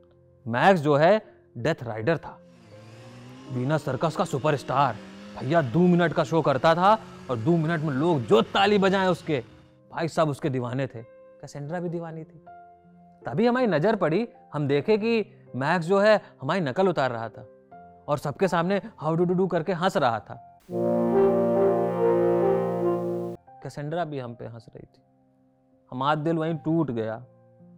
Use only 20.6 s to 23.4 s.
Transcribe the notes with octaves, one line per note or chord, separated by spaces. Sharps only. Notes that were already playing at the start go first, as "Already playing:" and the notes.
A#2 F3
G4
G4
A#4
G4
F4